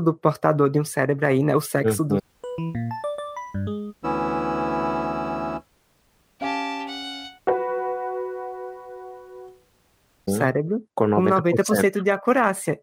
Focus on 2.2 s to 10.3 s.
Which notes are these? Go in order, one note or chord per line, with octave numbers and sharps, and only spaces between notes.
B4
E3
A#2
A5
D5
D5
B5
G2
G#3
D2 E3 B3 C#4 E4 E6
C#4 G4 F5 G#5 A5
F#5
F#4 B4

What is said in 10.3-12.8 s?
cérebro Com com 90%. 90% de acurácia.